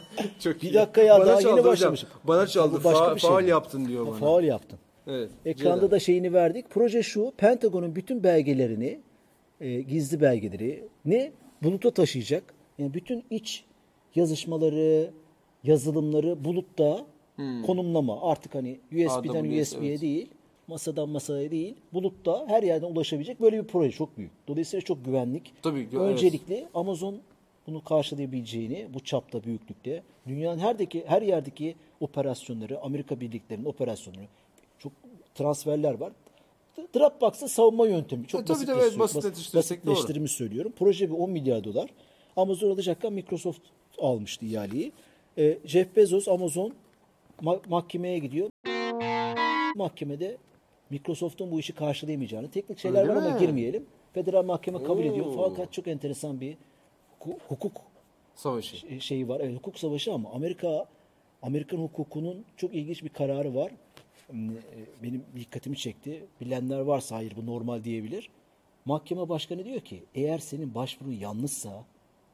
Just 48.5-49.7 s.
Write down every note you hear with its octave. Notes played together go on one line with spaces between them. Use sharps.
A#3 C4 F#4
A#2 A5
C#4 D#4 B5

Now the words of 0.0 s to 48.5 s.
Çok Bir dakika ya, Bana daha çaldı yeni başlamışım. Bana çaldı. Bu başka Fa- bir şey faal yaptın diyor bana. faul yaptın. Evet. Ekranda Jedi. da şeyini verdik. Proje şu, Pentagon'un bütün belgelerini, e, gizli belgeleri ne buluta taşıyacak. Yani bütün iç yazışmaları, yazılımları bulutta konumlama. Artık hani USB'den AWS, USB'ye evet. değil, masadan masaya değil, bulutta her yerden ulaşabilecek böyle bir proje çok büyük. Dolayısıyla çok güvenlik. Tabii, gö- Öncelikli Amazon bunu karşılayabileceğini bu çapta büyüklükte dünyanın herdeki her yerdeki operasyonları Amerika birliklerinin operasyonları çok transferler var. D- Dropbox'ın savunma yöntemi çok E, basit tabii, evet, basitleştirmiş söylüyorum. Proje bir 10 milyar dolar. Amazon alacakken Microsoft almıştı ihaleyi. E, Jeff Bezos Amazon ma- mahkemeye gidiyor.